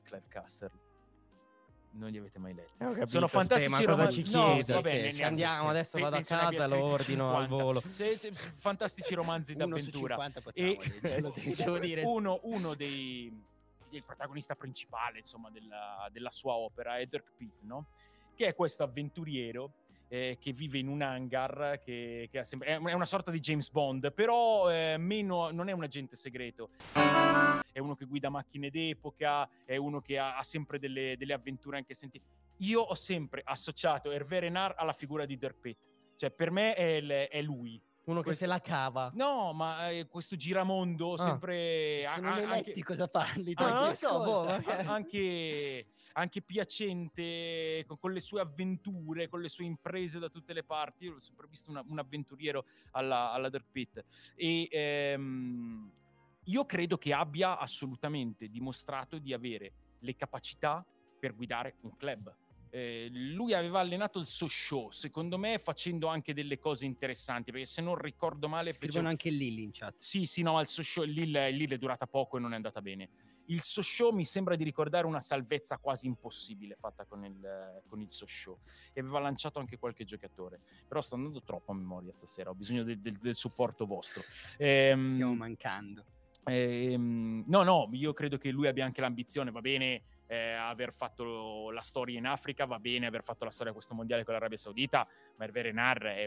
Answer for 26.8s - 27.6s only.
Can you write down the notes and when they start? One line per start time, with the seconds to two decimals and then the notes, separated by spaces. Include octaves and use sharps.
26.95 D3 G3 C#4 F#4
27.14 E4
27.33 D4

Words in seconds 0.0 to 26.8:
Clive Castle? non li avete mai letti. Eh, capito, Sono fantastici Ste, romanzi. Ci chiedi, no, bene, andiamo adesso vado a casa lo ordino 50. al volo. Fantastici romanzi d'avventura. E eh, sì, dire. Uno, uno dei il protagonista principale, insomma, della, della sua opera è Dirk Pitt, no? Che è questo avventuriero eh, che vive in un hangar, che, che è una sorta di James Bond, però eh, meno, non è un agente segreto,